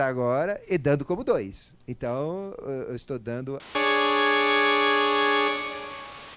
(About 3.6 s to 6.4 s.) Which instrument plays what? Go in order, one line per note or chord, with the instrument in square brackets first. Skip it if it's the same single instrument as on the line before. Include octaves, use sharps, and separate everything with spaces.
[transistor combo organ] D4 G#4 C#5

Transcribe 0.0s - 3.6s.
agora e dando como 2. Então, eu estou dando